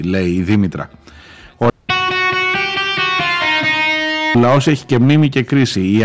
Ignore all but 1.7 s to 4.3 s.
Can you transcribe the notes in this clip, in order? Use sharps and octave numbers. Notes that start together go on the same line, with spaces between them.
F#4
F#4
F#4
G4
G4
F#4
F4
D#4
D#4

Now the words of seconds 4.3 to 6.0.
λαός έχει και μνήμη και κρίση. Οι